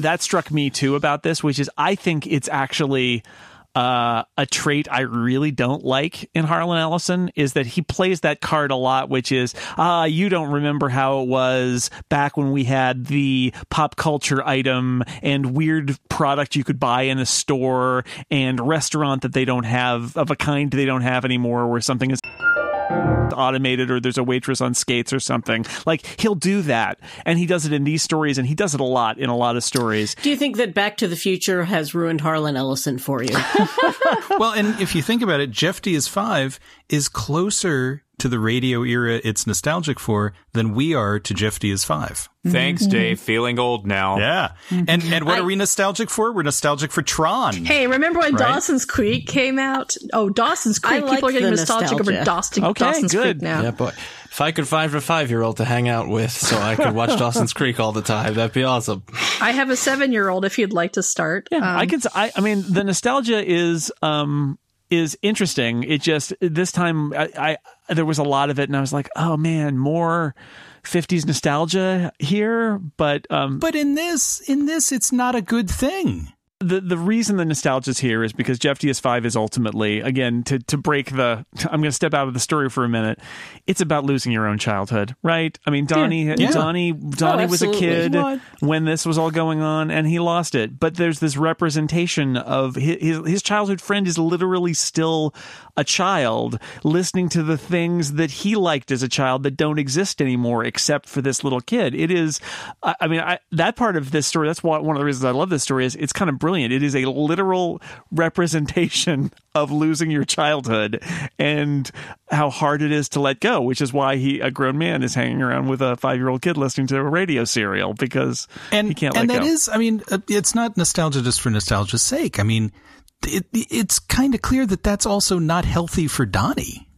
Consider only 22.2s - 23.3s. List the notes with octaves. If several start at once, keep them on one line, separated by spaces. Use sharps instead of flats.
E7
F6
D5
G5
F3
D#1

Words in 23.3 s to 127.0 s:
automated or there's a waitress on skates or something. Like he'll do that. And he does it in these stories and he does it a lot in a lot of stories. Do you think that Back to the Future has ruined Harlan Ellison for you? well, and if you think about it, Jeffty is five is closer to the radio era it's nostalgic for than we are to Jeffty is five. Thanks, Dave. Feeling old now. Yeah. And and what are we nostalgic for? We're nostalgic for Tron. Hey, remember when Right. Dawson's Creek came out? Oh, Dawson's I Creek. like People are getting the nostalgic over nostalgia. Dawson, Okay, Dawson's good. Creek now. yeah, but if I could find a five year old to hang out with so I could watch Dawson's Creek all the time, that'd be awesome. I have a seven year old if you'd like to start. Yeah, I Um, can. s- I, I mean, the nostalgia is um is interesting. It just this time I, I there was a lot of it, and I was like, oh man, more '50s nostalgia here. But um, But in this, in this, it's not a good thing. The the reason the nostalgia is here is because Jeff DS5 is ultimately again to to break the. I'm going to step out of the story for a minute. It's about losing your own childhood, right? I mean, Donnie, Yeah. Donnie, Donnie was a kid when this was all going on, and he lost it. But there's this representation of his his, his childhood friend is literally still a child listening to the things that he liked as a child that don't exist anymore, except for this little kid. It is, I, I mean, I, that part of this story. That's why one of the reasons I love this story is it's kind of brilliant. It is a literal representation of losing your childhood and how hard it is to let go, which is why he, a grown man, is hanging around with a five year old kid listening to a radio serial because and he can't and let that go. is, I mean, uh, it's not nostalgia just for nostalgia's sake. I mean, it, it's kind of clear that that's also not healthy for Donnie.